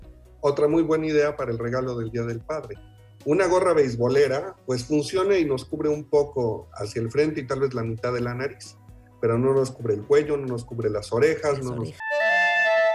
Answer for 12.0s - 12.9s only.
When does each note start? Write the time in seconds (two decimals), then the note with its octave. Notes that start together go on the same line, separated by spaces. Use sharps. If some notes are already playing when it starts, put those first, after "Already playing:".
Already playing: A5
12.11 D5
12.21 E5
12.29 F5
12.64 E5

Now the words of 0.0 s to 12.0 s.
Otra muy buena idea para el regalo del Día del Padre. Una gorra beisbolera, pues funciona y nos cubre un poco hacia el frente y tal vez la mitad de la nariz, pero no nos cubre el cuello, no nos cubre las orejas, Las no orejas.